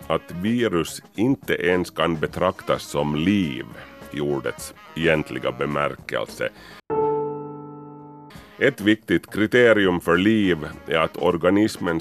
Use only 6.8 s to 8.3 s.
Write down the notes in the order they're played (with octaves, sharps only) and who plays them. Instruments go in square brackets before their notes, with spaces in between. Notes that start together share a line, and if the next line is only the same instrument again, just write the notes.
[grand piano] D3 G#3 B3 [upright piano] A4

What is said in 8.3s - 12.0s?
ett viktigt kriterium för liv är att organismen